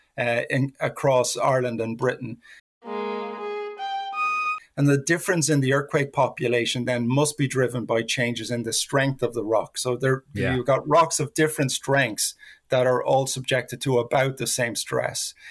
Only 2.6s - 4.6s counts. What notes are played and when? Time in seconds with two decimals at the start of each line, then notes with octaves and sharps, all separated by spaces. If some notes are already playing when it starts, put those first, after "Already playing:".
2.85 G#3 A#3
3.40 G#4
3.79 G5
4.14 D#6